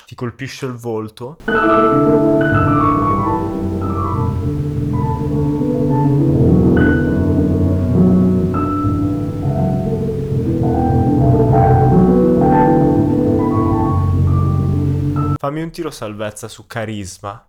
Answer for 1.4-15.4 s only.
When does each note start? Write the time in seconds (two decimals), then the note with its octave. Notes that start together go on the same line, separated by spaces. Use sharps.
1.47 A3 F#6
1.55 E6
1.62 E4 D6
1.69 E6
1.77 A3
1.91 D3
2.06 A3
2.21 E4
2.36 D3 F#6
2.51 A1 E6
2.65 D3 D6
2.80 G2 C#6
2.94 G3
3.02 C#6
3.09 G3
3.18 B5
3.24 E3 A5
3.39 G3
3.53 F#2
3.68 G3
3.82 F#2 E6
3.90 D6
3.97 G3 C#6
4.04 B5
4.12 E1 A5
4.27 E1
4.41 D2
4.56 D3
4.71 E1
4.86 E1
4.93 B5
5.01 D2 A5
5.15 D2
5.31 D2
5.45 D3
5.59 B3
5.74 D2
5.88 C#3 A5
6.03 C#3
6.18 E2
6.34 E1
6.47 F#3
6.63 E2
6.77 D3 F#6
6.91 D3
7.07 F#2
7.21 D3
7.37 F#2
7.51 F#2
7.65 C#4
7.80 B2
7.95 F#3
8.09 F#3
8.24 C#4
8.39 F#3
8.54 G2 E6
8.68 G2
8.83 A1
8.98 G2
9.12 D3
9.28 G2
9.41 C#2 F#5
9.50 E5
9.57 F#3 F#5
9.72 C#3
9.85 A3
10.01 A3
10.16 C#3
10.30 E1
10.45 E2
10.60 E1 F#5
10.74 E2 G5
10.89 E1
11.04 D3
11.18 B1
11.33 A3
11.48 B1 G5
11.63 B1 F#5
11.78 B1
11.92 F#3
12.07 B3
12.21 E3
12.36 D2 G5
12.50 B3 A5
12.65 E3
12.80 D2
12.95 A2
13.09 B3
13.25 A2
13.39 B3 B5
13.51 C#6
13.53 A2
13.61 B5
13.68 A1 G5
13.72 A5
13.83 F#1 C#6
13.97 F#2
14.13 F#1
14.27 F#2 D6
14.43 G3
14.57 F#1
14.72 D3
14.87 D3
15.01 G1
15.16 E6